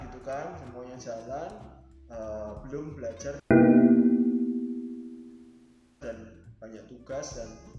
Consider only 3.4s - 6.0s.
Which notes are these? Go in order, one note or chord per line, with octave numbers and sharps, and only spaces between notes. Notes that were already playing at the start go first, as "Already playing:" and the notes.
C3 A#3 B3 D#4 E4 G4